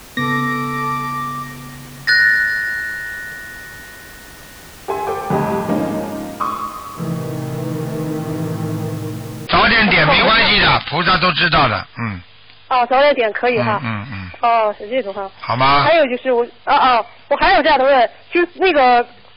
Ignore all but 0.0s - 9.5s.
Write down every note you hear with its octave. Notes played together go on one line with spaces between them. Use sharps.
C#3 B3 A4 D6 A#6
F#6 A6 A#6
G4 A4 E5 G#5 C6
A4 C5 G5 D6
F2 A2 G3 G4 D#5
G#2 F3 A#3 C#4 D#4
C6 C#6 D#6 E6
A2 C3 D#3 E3 A3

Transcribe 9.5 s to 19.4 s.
早点点 没关系的，菩萨都知道的。嗯哦，早点点可以哈。嗯嗯，哦，是这种哈。好吗还有就是我哦哦，我还有这样的问，就那个